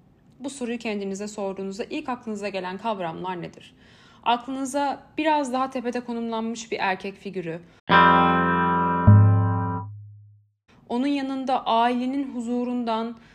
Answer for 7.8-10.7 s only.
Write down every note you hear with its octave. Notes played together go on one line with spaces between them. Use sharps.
F2 G3 C4
G#2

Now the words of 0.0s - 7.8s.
Bu soruyu kendinize sorduğunuzda ilk aklınıza gelen kavramlar nedir? Aklınıza biraz daha tepede konumlanmış bir erkek figürü,